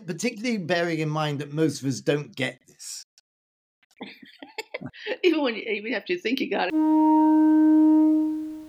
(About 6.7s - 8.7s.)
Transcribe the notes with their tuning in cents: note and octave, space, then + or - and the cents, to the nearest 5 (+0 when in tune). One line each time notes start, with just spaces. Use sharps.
D#4 -5